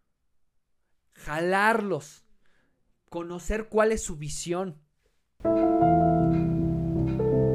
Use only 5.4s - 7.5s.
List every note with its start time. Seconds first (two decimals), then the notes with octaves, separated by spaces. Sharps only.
5.45 A3 E4 E5
5.62 F4 F5
5.81 E2 F4 F5
6.00 E4 E5
6.19 C2
6.57 C2
6.95 C2
7.19 A4
7.32 C3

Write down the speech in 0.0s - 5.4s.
Jalarlos, conocer cuál es su visión,